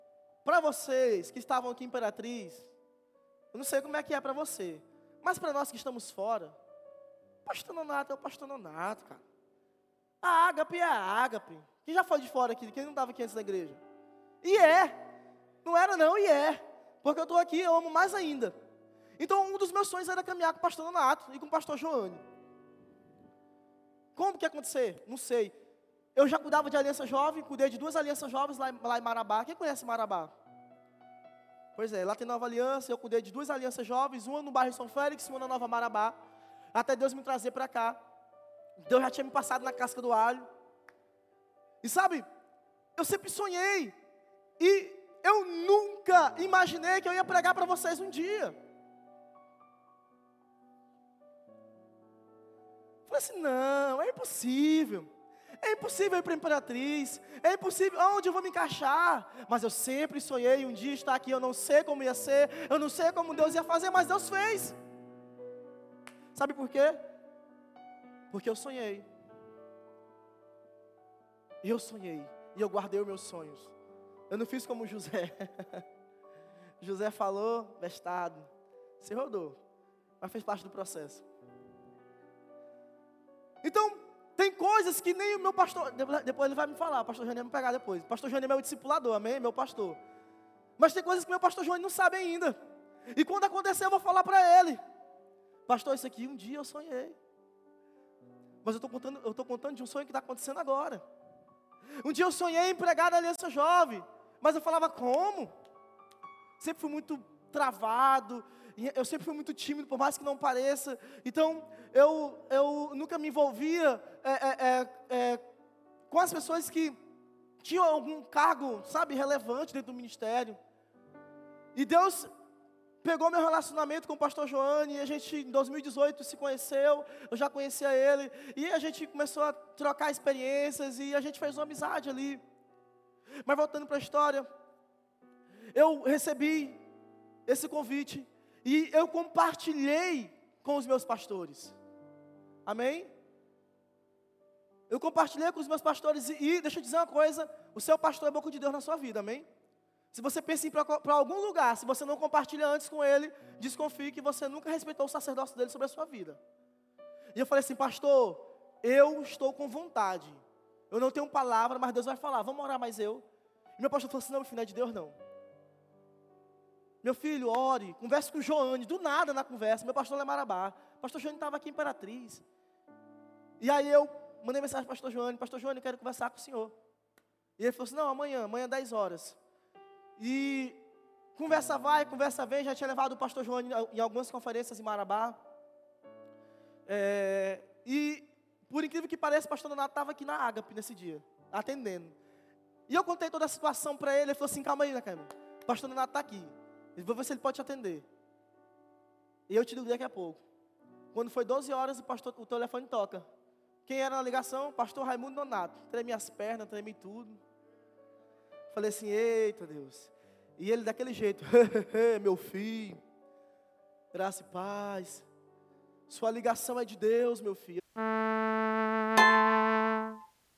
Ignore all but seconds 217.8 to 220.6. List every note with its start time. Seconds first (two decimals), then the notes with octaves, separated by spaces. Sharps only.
217.98 A3
219.17 A5 C6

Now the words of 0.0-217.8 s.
para vocês que estavam aqui em Imperatriz, eu não sei como é que é para você, mas para nós que estamos fora, pastor Nonato é o pastor Nonato, cara. A ágape é a ágape. Quem já foi de fora aqui? Quem não estava aqui antes da igreja? E é. Não era não, e é. Porque eu estou aqui, eu amo mais ainda. Então, um dos meus sonhos era caminhar com o pastor Nonato e com o pastor Joane. Como que ia acontecer? Não sei. Eu já cuidava de aliança jovem, cuidei de duas alianças jovens lá, lá em Marabá. Quem conhece Marabá? Pois é, lá tem nova aliança, eu cuidei de duas alianças jovens, uma no bairro São Félix, uma na Nova Marabá. Até Deus me trazer para cá. Deus já tinha me passado na casca do alho. E sabe, eu sempre sonhei. E eu nunca imaginei que eu ia pregar para vocês um dia. Falei assim: não, é impossível. É impossível ir para a Imperatriz. É impossível. Onde eu vou me encaixar? Mas eu sempre sonhei um dia estar aqui. Eu não sei como ia ser. Eu não sei como Deus ia fazer, mas Deus fez. Sabe por quê? Porque eu sonhei. Eu sonhei. E eu guardei os meus sonhos. Eu não fiz como José. José falou, bestado. Se rodou. Mas fez parte do processo. Então, tem coisas que nem o meu pastor. Depois ele vai me falar, o pastor João vai me pegar depois. O pastor João é meu discipulador, amém? Meu pastor. Mas tem coisas que meu pastor João não sabe ainda. E quando acontecer, eu vou falar para ele. Pastor, isso aqui um dia eu sonhei. Mas eu estou contando, eu contando de um sonho que está acontecendo agora. Um dia eu sonhei em pregar na Aliança Jovem. Mas eu falava, como? Sempre fui muito travado. Eu sempre fui muito tímido, por mais que não pareça. Então, eu, eu nunca me envolvia é, é, é, é com as pessoas que tinham algum cargo, sabe, relevante dentro do ministério. E Deus pegou meu relacionamento com o pastor Joane, e a gente em 2018 se conheceu, eu já conhecia ele, e a gente começou a trocar experiências, e a gente fez uma amizade ali. Mas voltando para a história, eu recebi esse convite, e eu compartilhei com os meus pastores, amém? Eu compartilhei com os meus pastores, e, e deixa eu dizer uma coisa: o seu pastor é boca de Deus na sua vida, amém? Se você pensa em ir para algum lugar, se você não compartilha antes com ele, desconfie que você nunca respeitou o sacerdócio dele sobre a sua vida. E eu falei assim, pastor, eu estou com vontade. Eu não tenho palavra, mas Deus vai falar, vamos orar mais eu. E meu pastor falou assim, não, filho, não é de Deus não. Meu filho, ore, converse com o Joane, do nada na conversa. Meu pastor é Marabá. Pastor Joane estava aqui em Imperatriz. E aí eu mandei mensagem para o pastor Joane, pastor Joane, eu quero conversar com o senhor. E ele falou assim, não, amanhã, amanhã 10 horas. E conversa vai, conversa vem, já tinha levado o pastor João em algumas conferências em Marabá. É, e, por incrível que pareça, o pastor Donato estava aqui na Ágape nesse dia, atendendo. E eu contei toda a situação para ele, ele falou assim, calma aí, né, O pastor Donato está aqui. Vou ver se ele pode te atender. E eu te digo daqui a pouco. Quando foi 12 horas, o, pastor, o telefone toca. Quem era na ligação? Pastor Raimundo Donato. Tremi as pernas, tremi tudo. Falei assim, eita Deus. E ele daquele jeito, meu filho, graça e paz. Sua ligação é de Deus, meu filho.